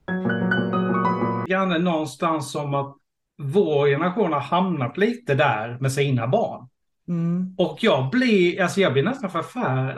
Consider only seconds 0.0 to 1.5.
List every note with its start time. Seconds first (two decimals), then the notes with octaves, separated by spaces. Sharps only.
0.08 F#3 G#6
0.25 A#2 F#6
0.41 F#3
0.51 F#6
0.57 A#2
0.73 F#3 D#6
0.89 A#2 C#6
1.05 F#3 B5
1.21 A#2